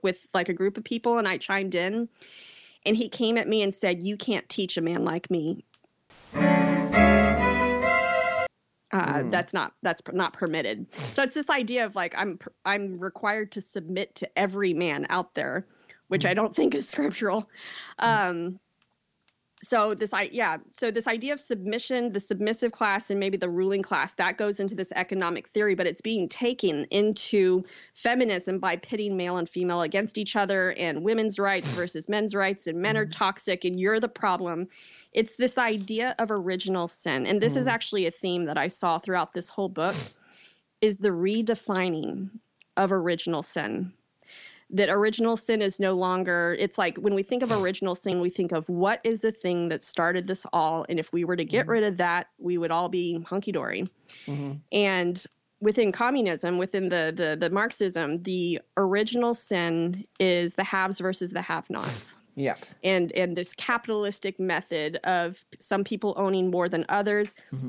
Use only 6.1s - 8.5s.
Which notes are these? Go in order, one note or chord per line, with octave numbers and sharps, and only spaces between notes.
D3 F3 G#3 C#4 D4
D2 G#3 G#4 C#5 E5 F5
G3 B3 B4 E5
C5 E5 F5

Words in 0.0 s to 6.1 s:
with like a group of people, and I chimed in, and he came at me and said, "You can't teach a man like me."